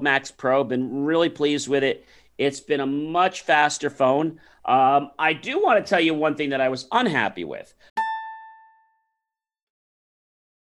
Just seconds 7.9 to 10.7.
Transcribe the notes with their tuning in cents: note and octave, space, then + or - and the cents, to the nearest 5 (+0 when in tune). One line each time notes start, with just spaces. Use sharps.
A5 +15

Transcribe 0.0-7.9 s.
Max Pro. Been really pleased with it. It's been a much faster phone. Um, I do want to tell you one thing that I was unhappy with.